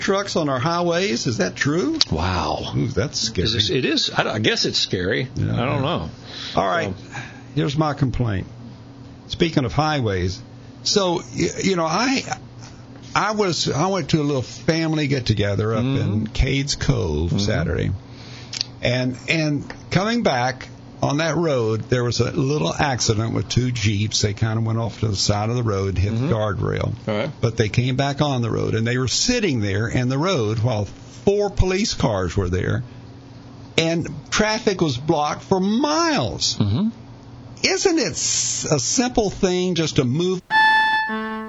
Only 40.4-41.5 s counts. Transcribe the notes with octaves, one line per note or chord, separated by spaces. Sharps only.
A5
A3